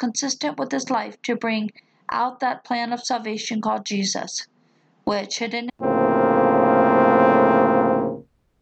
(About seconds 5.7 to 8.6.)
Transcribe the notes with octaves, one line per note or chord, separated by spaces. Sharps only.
D2 A2 C#3 F3 A#3 C4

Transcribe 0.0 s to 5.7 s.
consistent with his life to bring out that plan of salvation called Jesus, which, hidden